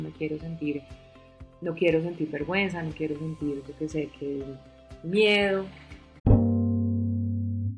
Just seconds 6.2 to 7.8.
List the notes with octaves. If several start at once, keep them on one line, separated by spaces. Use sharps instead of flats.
G2 A#3 C4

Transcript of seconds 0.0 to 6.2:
me quiero sentir, no quiero sentir vergüenza, no quiero sentir, yo qué sé, que miedo.